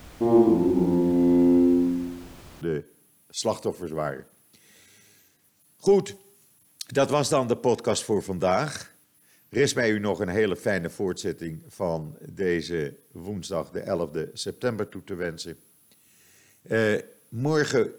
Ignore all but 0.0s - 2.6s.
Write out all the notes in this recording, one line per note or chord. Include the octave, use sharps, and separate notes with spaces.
A#2
A2
F2
F#2
F2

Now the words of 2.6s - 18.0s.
de slachtoffers waren. Goed, dat was dan de podcast voor vandaag. Er mij u nog een hele fijne voortzetting van deze woensdag, de 11e september, toe te wensen. Uh, morgen